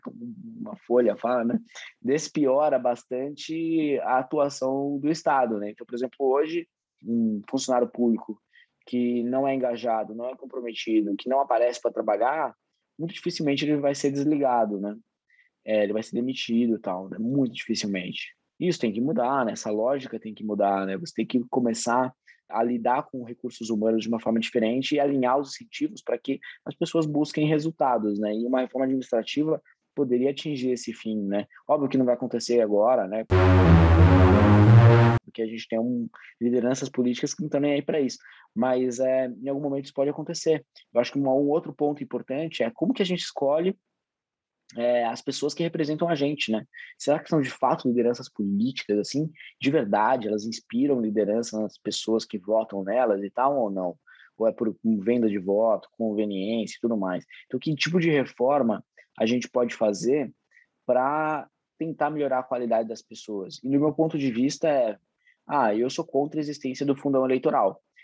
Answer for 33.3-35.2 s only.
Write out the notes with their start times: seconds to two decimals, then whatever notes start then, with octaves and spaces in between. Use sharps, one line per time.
33.31 F#2
33.65 E2
33.99 F#2
34.33 G#2
34.67 A#2
34.89 A#2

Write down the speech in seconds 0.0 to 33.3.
Como uma folha fala, né? Despiora bastante a atuação do Estado, né? Então, por exemplo, hoje, um funcionário público que não é engajado, não é comprometido, que não aparece para trabalhar, muito dificilmente ele vai ser desligado, né? É, ele vai ser demitido e tal, né? muito dificilmente. Isso tem que mudar, né? Essa lógica tem que mudar, né? Você tem que começar a lidar com recursos humanos de uma forma diferente e alinhar os incentivos para que as pessoas busquem resultados, né? E uma reforma administrativa poderia atingir esse fim, né? Óbvio que não vai acontecer agora, né?